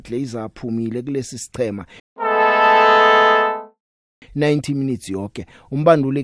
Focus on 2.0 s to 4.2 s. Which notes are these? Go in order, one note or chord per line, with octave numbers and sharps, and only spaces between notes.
G#3 A3 B3 A4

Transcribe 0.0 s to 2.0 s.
Glazer aphumile kulesi sicema